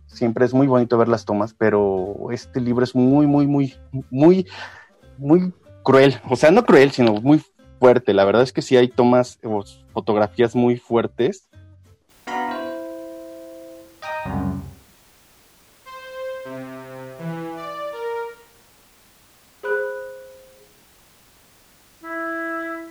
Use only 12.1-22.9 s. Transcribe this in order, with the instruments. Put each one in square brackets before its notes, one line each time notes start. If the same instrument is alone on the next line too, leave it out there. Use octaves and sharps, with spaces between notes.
[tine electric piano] B3 D4 F#4 F5 A#5 B5
E4 C5
D#5 G5 A#5 D#6
C#2 F#2 C3 G3
[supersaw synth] C5
C3
E3
D5
A#4
[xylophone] G#4 C5 B5 F#6
[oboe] E4